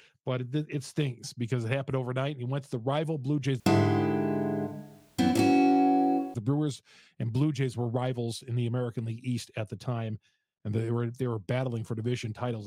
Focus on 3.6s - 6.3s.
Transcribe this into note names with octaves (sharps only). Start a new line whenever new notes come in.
G#2 D3 G#3 E4 G4
F#2 E3 B3 C4
E3 C#4 F#4